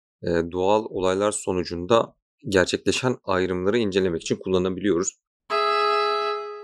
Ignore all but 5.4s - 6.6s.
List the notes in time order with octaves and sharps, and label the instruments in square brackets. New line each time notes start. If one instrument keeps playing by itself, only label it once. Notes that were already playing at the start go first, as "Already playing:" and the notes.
[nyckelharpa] G#4 E5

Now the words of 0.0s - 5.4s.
e, doğal olaylar sonucunda gerçekleşen ayrımları incelemek için kullanabiliyoruz.